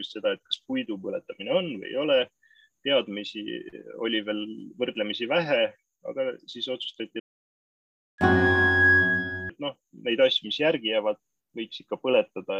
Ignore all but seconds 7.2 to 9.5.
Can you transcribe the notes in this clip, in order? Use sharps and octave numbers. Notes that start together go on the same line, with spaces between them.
F#2 C4 F#4 G#6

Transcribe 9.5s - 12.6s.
et noh, neid asju, mis järgi jäävad, võiks ikka põletada